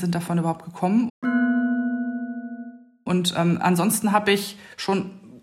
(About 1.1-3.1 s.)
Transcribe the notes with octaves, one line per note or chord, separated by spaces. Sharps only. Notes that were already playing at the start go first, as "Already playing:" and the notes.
A#3 B3 F#6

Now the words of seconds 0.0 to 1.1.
sind davon überhaupt gekommen.